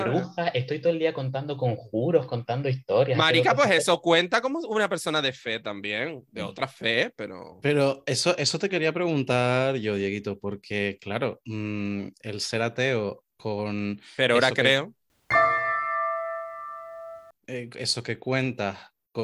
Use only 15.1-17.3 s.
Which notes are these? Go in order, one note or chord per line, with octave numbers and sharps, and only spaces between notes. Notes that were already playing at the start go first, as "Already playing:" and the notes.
E5 D6 A6 C7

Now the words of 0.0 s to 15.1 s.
brujas, estoy todo el día contando conjuros, contando historias. Marica, pues eso cuenta como una persona de fe también, de otra fe, pero... Pero eso, eso te quería preguntar yo, Dieguito, porque claro, mm, el ser ateo con Pero ahora Eso que- creo.